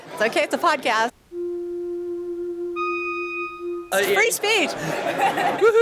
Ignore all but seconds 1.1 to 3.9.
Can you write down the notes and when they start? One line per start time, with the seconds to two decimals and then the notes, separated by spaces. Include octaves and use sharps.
1.31 F4
2.76 D#6
3.58 F4